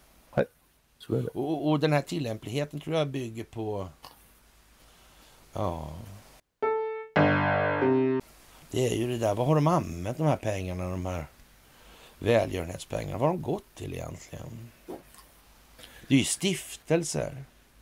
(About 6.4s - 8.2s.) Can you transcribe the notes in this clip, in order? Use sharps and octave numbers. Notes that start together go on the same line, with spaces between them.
A4
G1
C3